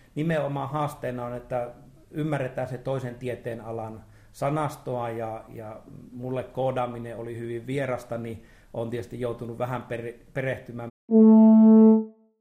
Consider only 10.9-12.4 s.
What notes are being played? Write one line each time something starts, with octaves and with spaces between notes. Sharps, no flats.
A3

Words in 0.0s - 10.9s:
nimenomaan haasteena on, että ymmärretään se toisen tieteen alan sanastoa ja, ja mulle koodaaminen oli hyvin vierasta, niin on tietysti joutunut vähän perehtymään,